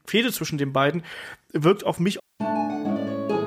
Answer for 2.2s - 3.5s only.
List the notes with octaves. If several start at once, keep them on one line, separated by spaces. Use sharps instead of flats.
D3 A3 D4 A5
G#5
F#5
A2 G#3 C#4 E4 C#5
D5
C#5
A2 E3 B3 G#4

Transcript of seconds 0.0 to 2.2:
Fehde zwischen den beiden wirkt auf mich